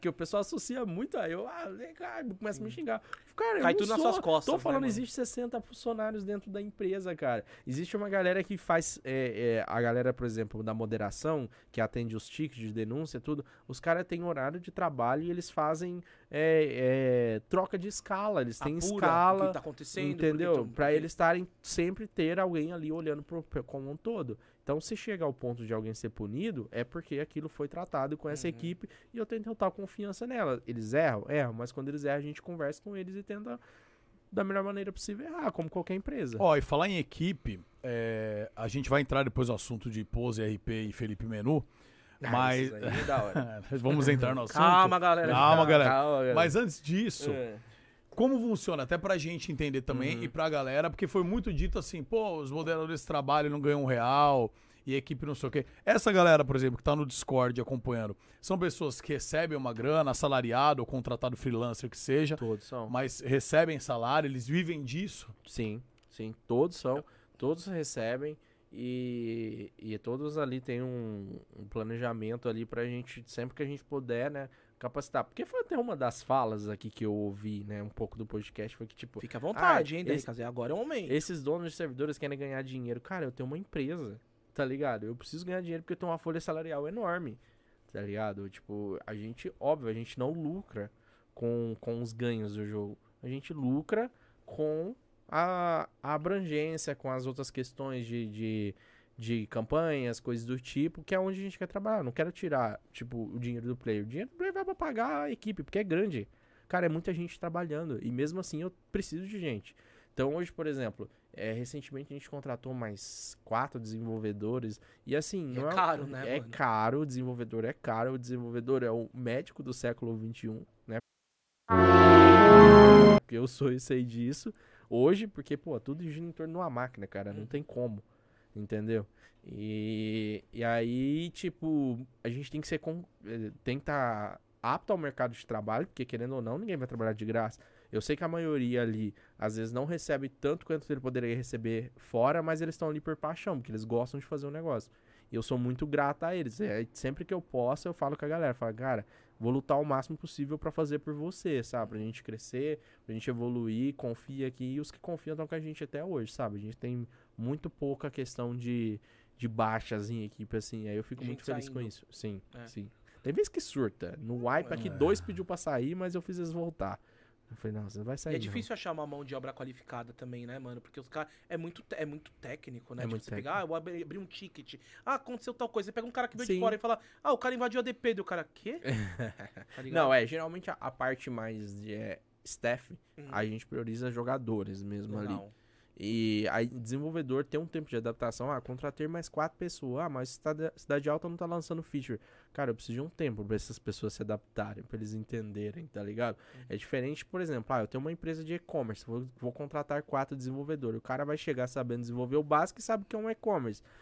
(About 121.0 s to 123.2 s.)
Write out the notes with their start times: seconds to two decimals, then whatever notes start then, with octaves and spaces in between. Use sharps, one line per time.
121.71 F#2 F3 A3 E4 F4
122.40 D#2 C3 G#3 C6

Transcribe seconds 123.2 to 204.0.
Porque eu sou e sei disso. Hoje, porque, pô, tudo gira em torno de uma máquina, cara. Não tem como. Entendeu? E, e aí, tipo, a gente tem que ser. com- eh, tem que estar apto ao mercado de trabalho, porque querendo ou não, ninguém vai trabalhar de graça. Eu sei que a maioria ali, às vezes, não recebe tanto quanto ele poderia receber fora, mas eles estão ali por paixão, porque eles gostam de fazer o negócio. E eu sou muito grato a eles. É, sempre que eu posso, eu falo com a galera, falo, cara, vou lutar o máximo possível pra fazer por você, sabe? Pra gente crescer, pra gente evoluir, confia aqui. E os que confiam estão com a gente até hoje, sabe? A gente tem muito pouca questão de, de baixas em equipe, assim. Aí eu fico muito feliz com saindo. isso. Sim, É. sim. Tem vezes que surta. No wipe aqui, dois pediu pra sair, mas eu fiz eles voltar. Eu falei, não, você não vai E sair. é não. difícil achar uma mão de obra qualificada também, né, mano? Porque os caras. É muito, é muito técnico, né? É tipo, muito você pegar, ah, eu abri, abri um ticket. Ah, aconteceu tal coisa. Você pega um cara que veio de Sim. fora e fala, ah, o cara invadiu a DP do cara. Quê? Tá? Não, é, geralmente a, a parte mais de é, staff, Uhum. a gente prioriza jogadores mesmo ali. E aí, desenvolvedor tem um tempo de adaptação. Ah, contratei mais quatro pessoas. Ah, mas cidade, cidade alta não tá lançando feature. Cara, eu preciso de um tempo pra essas pessoas se adaptarem, pra eles entenderem, tá ligado? É diferente, por exemplo, ah, eu tenho uma empresa de e-commerce, vou, vou contratar quatro desenvolvedores. O cara vai chegar sabendo desenvolver o básico e sabe que é um e-commerce.